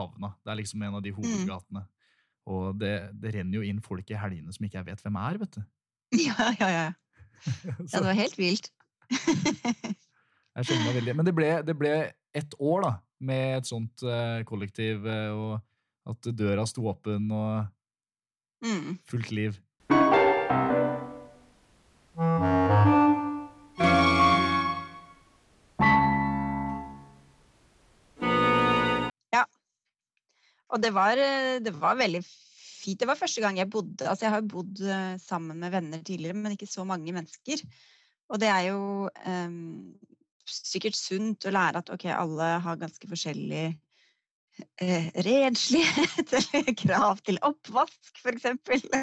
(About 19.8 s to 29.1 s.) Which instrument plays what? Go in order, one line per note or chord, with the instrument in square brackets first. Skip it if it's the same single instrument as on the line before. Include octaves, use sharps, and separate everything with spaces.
[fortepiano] C#3 D#4 E4 F#5 C#6
G4 G#4 A#4 C#5 F5 A5
C2
B3 D4
[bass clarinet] E3
F#2
G#2
D4
[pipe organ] F2 F#3 D6 [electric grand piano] E3 C#4 [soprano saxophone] F5 [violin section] C#6
[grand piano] C#2 C#3 A5 C#6 B6
[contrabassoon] A#1 [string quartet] B2 D3 A#5 [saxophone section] B3